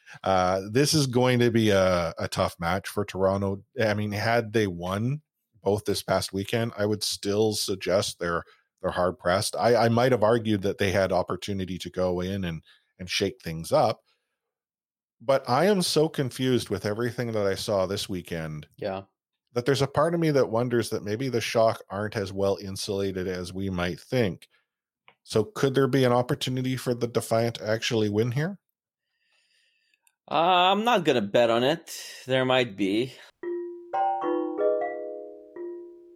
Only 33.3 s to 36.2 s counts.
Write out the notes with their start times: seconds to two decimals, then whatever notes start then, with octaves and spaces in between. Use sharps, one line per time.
33.43 F4
33.93 C5 D5 G5 A#5 C6
34.21 D#4 F4 B4 B5 C#6
34.58 G#4 B4 D#5
34.81 F5
35.56 F4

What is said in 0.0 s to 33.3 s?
Uh, this is going to be a, a tough match for Toronto. I mean, had they won both this past weekend, I would still suggest they're they're hard pressed. I, I might have argued that they had opportunity to go in and and shake things up. But I am so confused with everything that I saw this weekend Yeah. that there's a part of me that wonders that maybe the shock aren't as well insulated as we might think. So could there be an opportunity for the Defiant to actually win here? Uh, I'm not gonna bet on it. There might be.